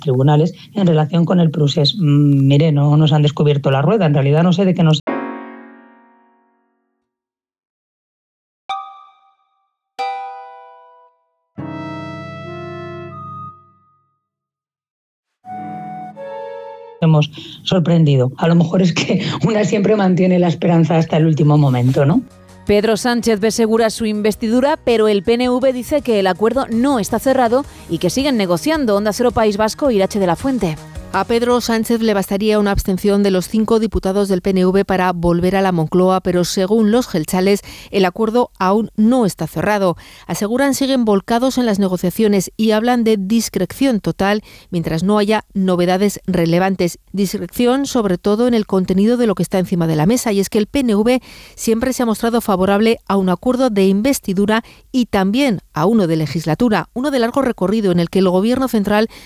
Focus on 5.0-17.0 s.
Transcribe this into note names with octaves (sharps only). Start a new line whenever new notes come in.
A#3 C4 C#4 E4 F#4 G#4
G5 D6 D#6
B4 E5 G5 D#6
G2 C#3 E3 D#4 E5
F4
D#6
G#2 D3 E3 F#5
A4 A#4 C#5 A5